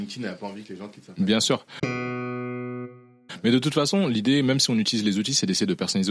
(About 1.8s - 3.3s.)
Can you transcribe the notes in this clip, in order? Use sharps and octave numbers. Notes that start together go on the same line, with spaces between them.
B2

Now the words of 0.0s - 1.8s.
Et LinkedIn n'a pas envie que les gens quittent ça. Bien sûr.